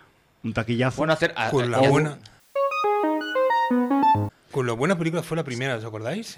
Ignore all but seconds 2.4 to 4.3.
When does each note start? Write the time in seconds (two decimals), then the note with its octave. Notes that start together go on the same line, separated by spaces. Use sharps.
2.55 C#5
2.71 D#6
2.84 G#4
3.03 D#4
3.21 F#6
3.35 C5
3.50 A#5
3.71 B3
3.90 C#4
4.03 A5
4.15 G#2